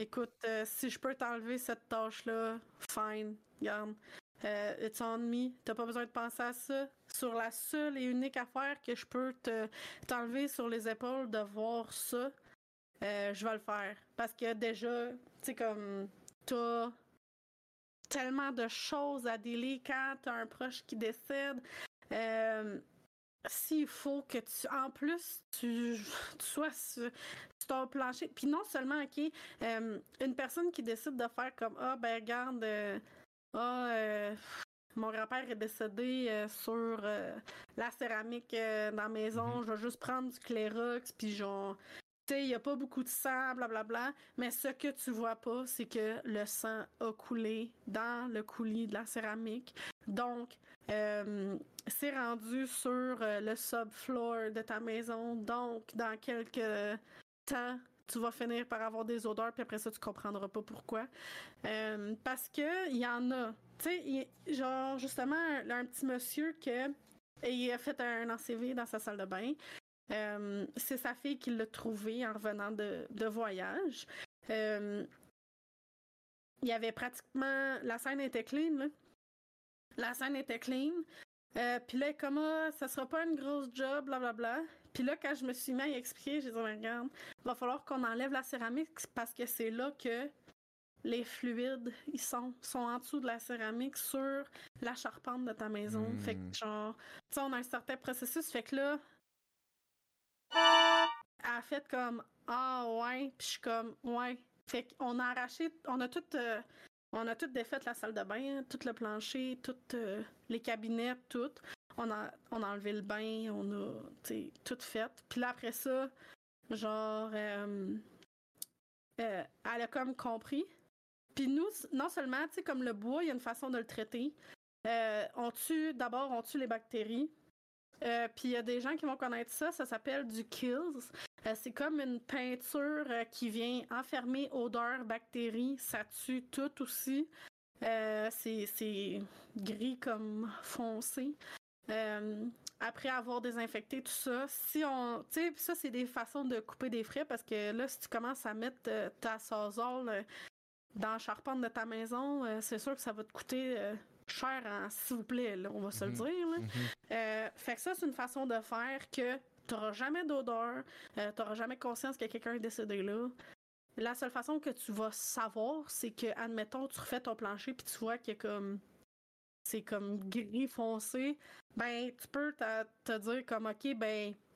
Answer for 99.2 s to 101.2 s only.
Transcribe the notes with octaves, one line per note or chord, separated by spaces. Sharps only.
E4 A5 A#5 D6 F#6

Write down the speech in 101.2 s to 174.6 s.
a fait comme, ah ouais, puis je suis comme, ouais. Fait qu'on a arraché, on a tout, euh, on a tout défait la salle de bain, tout le plancher, toutes euh, les cabinets, tout on a, on a enlevé le bain, on a tout fait. Puis là, après ça, genre, euh, euh, elle a comme compris. Puis nous, non seulement, tu sais, comme le bois, il y a une façon de le traiter. On tue, d'abord, on tue les bactéries. Puis il y a des gens qui vont connaître ça, ça s'appelle du Kills. c'est comme une peinture qui vient enfermer odeur, bactéries, ça tue tout aussi. c'est gris comme foncé. après avoir désinfecté tout ça, si on. Tu sais, ça, c'est des façons de couper des frais parce que là, si tu commences à mettre ta sazole dans la charpente de ta maison, c'est sûr que ça va te coûter cher en s'il vous plaît, on va se le mhm. dire. Mhm. Euh, fait que ça, c'est une façon de faire que tu n'auras jamais d'odeur, euh, tu n'auras jamais conscience que quelqu'un est décédé là. La seule façon que tu vas savoir, c'est que, admettons, tu refais ton plancher puis tu vois que comme c'est comme gris foncé, ben tu peux te, dire comme ok, ben